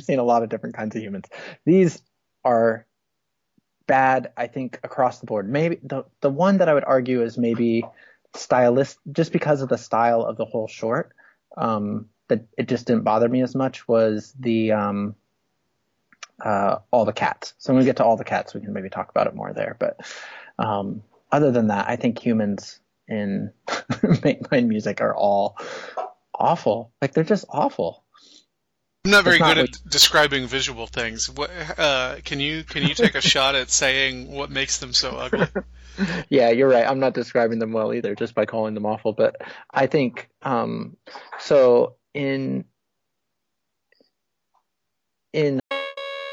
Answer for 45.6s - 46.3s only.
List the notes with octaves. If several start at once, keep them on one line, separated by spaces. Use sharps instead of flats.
C#5
C#5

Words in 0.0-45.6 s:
seen a lot of different kinds of humans. These are bad, I think, across the board. Maybe the the one that I would argue is maybe stylist, just because of the style of the whole short. Um, that it just didn't bother me as much was the um, uh, all the cats. So when we get to all the cats, we can maybe talk about it more there. But um, other than that, I think humans in Make Mine Music are all awful. Like they're just awful. I'm not very not good like, at describing visual things. What, uh, can you can you take a shot at saying what makes them so ugly? yeah, you're right. I'm not describing them well either, just by calling them awful. But I think um, so. In in